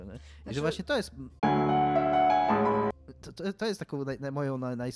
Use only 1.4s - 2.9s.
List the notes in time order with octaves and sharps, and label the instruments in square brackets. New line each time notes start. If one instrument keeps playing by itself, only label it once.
[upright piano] D2 D3 F#3 A3 G#5
F#5
E5
F#5
G#5
A1 A2 G#3 A5
B5